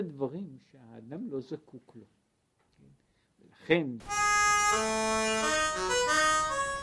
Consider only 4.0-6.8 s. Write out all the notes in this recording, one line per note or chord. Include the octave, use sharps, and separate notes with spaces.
G#4
A3
D#4
F#3
B4
D#4
C#5